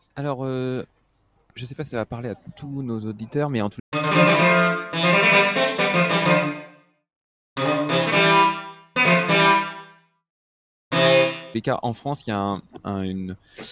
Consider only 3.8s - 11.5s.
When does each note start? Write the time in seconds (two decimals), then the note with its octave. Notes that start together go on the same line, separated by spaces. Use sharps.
3.93 D3
4.04 D3
4.11 G3
4.15 D3 F3
4.27 E3 G3
4.39 F3 A3
4.93 E3
5.03 F3
5.12 G3
5.23 A3
5.32 G3 B3
5.56 A3 C4
5.78 G3 B3
5.94 F3 A3
6.09 E3 G3
6.25 D3 F3
7.57 C3
7.66 D3
7.89 C3 E3
8.07 A3
8.12 E3 G3
8.96 B3
9.05 F3 A3
9.28 E3 G3
10.92 C3 E3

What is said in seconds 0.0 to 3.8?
alors euh, je ne sais pas si ça va parler à tous nos auditeurs, mais en tous